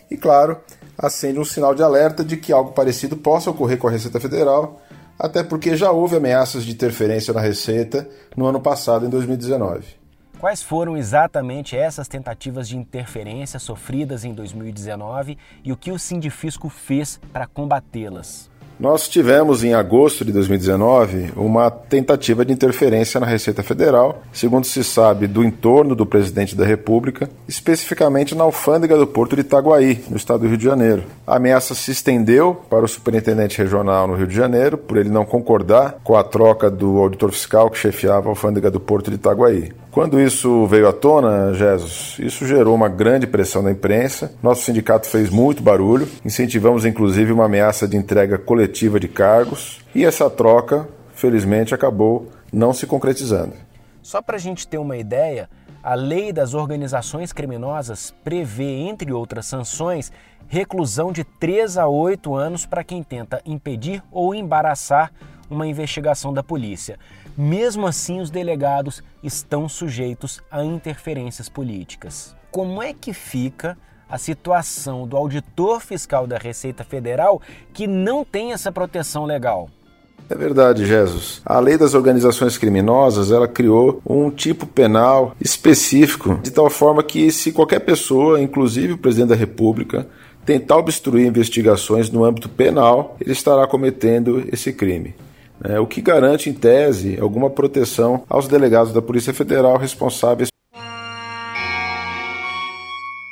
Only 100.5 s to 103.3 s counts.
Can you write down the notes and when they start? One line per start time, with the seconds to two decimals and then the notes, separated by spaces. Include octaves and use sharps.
100.74 G#2 A#3 F6
101.55 F2 F#4 G#5 A#5 C#7 D7
102.43 C#6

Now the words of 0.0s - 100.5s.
e, claro, acende um sinal de alerta de que algo parecido possa ocorrer com a Receita Federal, até porque já houve ameaças de interferência na Receita no ano passado, em 2019. Quais foram exatamente essas tentativas de interferência sofridas em 2019 e o que o Sindifisco fez para combatê-las? Nós tivemos em agosto de 2019 uma tentativa de interferência na Receita Federal, segundo se sabe, do entorno do presidente da República, especificamente na alfândega do Porto de Itaguaí, no estado do Rio de Janeiro. A ameaça se estendeu para o superintendente regional no Rio de Janeiro, por ele não concordar com a troca do auditor fiscal que chefiava a alfândega do Porto de Itaguaí. Quando isso veio à tona, Jesus, isso gerou uma grande pressão na imprensa. Nosso sindicato fez muito barulho, incentivamos inclusive uma ameaça de entrega coletiva de cargos, e essa troca, felizmente, acabou não se concretizando. Só para a gente ter uma ideia, a lei das organizações criminosas prevê, entre outras sanções, reclusão de 3 a 8 anos para quem tenta impedir ou embaraçar uma investigação da polícia. Mesmo assim, os delegados estão sujeitos a interferências políticas. Como é que fica a situação do auditor fiscal da Receita Federal que não tem essa proteção legal? É verdade, Jesus. A lei das organizações criminosas, ela criou um tipo penal específico, de tal forma que se qualquer pessoa, inclusive o presidente da República, tentar obstruir investigações no âmbito penal, ele estará cometendo esse crime é, o que garante, em tese, alguma proteção aos delegados da Polícia Federal responsáveis